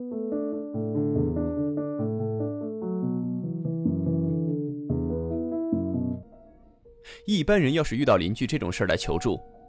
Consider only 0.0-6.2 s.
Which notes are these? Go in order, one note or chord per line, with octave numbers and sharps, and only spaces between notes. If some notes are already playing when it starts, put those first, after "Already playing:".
Already playing: B3
A3
D4
D4
A2
D3
E2
D4
D3
D4
A2
A2
D4
A3
F#3
B2
F#3
E3
E3
F#2
E3
D3
D3
D3
E2
B3
E4
E4
F#2
B2